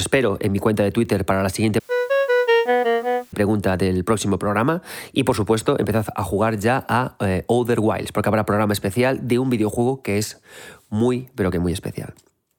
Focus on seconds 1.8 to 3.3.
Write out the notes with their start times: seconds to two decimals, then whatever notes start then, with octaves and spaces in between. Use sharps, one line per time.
1.90 B4
2.10 C#5
2.29 B4
2.48 A#4
2.67 B3
2.85 A#3
3.04 B3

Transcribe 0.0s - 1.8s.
espero en mi cuenta de Twitter para la siguiente